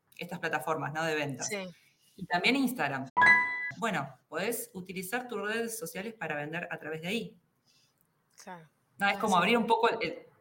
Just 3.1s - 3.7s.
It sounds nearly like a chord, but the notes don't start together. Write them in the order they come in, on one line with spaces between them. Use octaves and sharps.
B5 G#6 B6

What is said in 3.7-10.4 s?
Bueno, puedes utilizar tus redes sociales para vender a través de ahí. Claro. No, es como abrir un poco